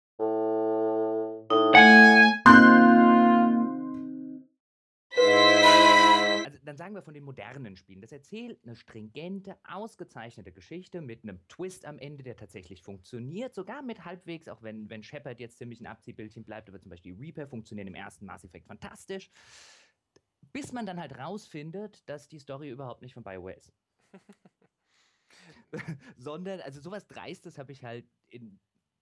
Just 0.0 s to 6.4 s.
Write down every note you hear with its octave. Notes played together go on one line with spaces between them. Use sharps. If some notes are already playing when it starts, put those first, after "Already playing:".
A2
A2 D#4
A3 F#5 G#5
A#3 C4 D#4 F4 C6 F#6 G6
G#2 E4 B4 C5 B6
B5